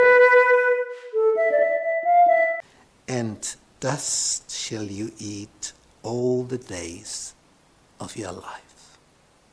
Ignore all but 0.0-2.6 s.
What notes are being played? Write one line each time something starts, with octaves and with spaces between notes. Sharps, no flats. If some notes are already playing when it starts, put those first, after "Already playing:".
Already playing: B4
A4
E5
D5
E5
E5
F5
E5